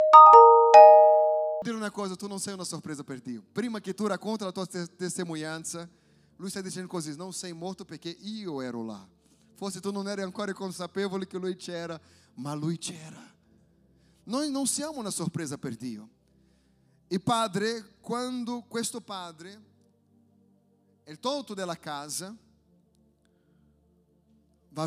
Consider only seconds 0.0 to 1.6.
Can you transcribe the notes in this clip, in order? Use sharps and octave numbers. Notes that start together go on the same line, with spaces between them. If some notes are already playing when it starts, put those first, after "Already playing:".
Already playing: D#5
A#5 D#6
G#5
A#4 A#5
D#5 G#5